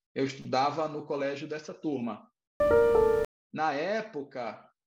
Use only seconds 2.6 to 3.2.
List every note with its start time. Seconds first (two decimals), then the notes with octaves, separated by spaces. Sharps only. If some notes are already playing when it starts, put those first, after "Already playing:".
Already playing: D5
2.71 A#4
2.95 A4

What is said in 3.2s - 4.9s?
Na época,